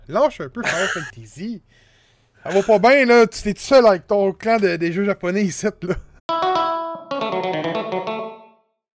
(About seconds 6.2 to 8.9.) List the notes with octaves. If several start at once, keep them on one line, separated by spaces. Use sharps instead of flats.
E4
F#4
E4
C#4
A3
F#3
F#3
D#3
E3
A3
F#3
A3